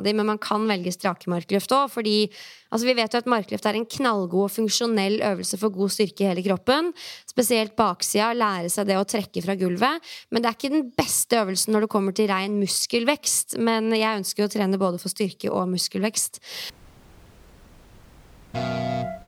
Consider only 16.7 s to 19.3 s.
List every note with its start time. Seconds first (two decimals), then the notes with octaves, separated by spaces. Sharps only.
18.55 F#2 B2 D#3 E5 F5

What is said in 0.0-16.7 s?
av de, men man kan velge strakemarkløft òg, fordi Altså, vi vet jo at markløft er en knallgod og funksjonell øvelse for god styrke i hele kroppen. Spesielt baksida, lære seg det å trekke fra gulvet. Men det er ikke den beste øvelsen når det kommer til rein muskelvekst. Men jeg ønsker å trene både for styrke og muskelvekst.